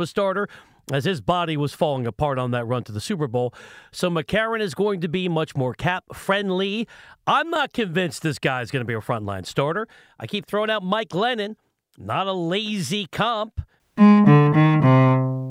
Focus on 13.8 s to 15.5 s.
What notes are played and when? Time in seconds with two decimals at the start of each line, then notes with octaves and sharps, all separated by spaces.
13.98 G#3
14.27 D3
14.54 D#3
14.82 C3